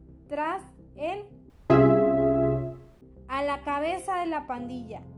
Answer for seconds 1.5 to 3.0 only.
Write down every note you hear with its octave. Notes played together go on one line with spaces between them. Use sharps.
C2 C3 C#4 F4 G#4 E5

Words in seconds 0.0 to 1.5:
tras él